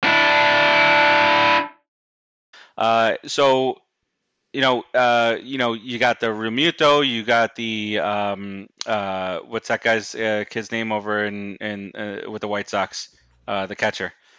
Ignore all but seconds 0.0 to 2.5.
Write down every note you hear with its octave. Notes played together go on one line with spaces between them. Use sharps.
D4 E4